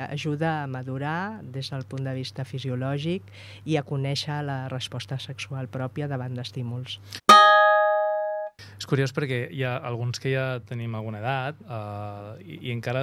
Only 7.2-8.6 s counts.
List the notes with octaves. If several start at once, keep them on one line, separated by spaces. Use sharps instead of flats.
D#5 G#5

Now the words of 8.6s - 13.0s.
És curiós perquè hi ha alguns que ja tenim alguna edat eh, i, i encara